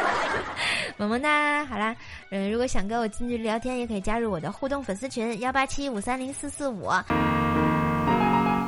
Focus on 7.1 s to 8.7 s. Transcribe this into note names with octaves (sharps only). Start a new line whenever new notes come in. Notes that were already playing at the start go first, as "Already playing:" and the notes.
Already playing: F2 D#3 A#3
F2 D#3 A#3
C#3 F#3 A#3 A#5
G#5
A#5
G#5